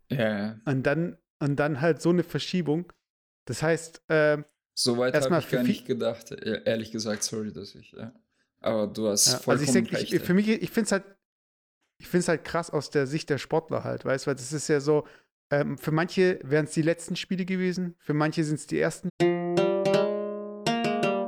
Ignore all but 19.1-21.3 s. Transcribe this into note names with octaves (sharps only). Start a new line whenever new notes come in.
F3
G3
G3
G#3
A#3
G#3
G3